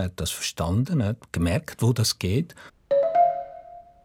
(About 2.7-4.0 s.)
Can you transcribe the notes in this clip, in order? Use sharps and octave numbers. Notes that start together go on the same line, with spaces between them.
C#5
E5
F5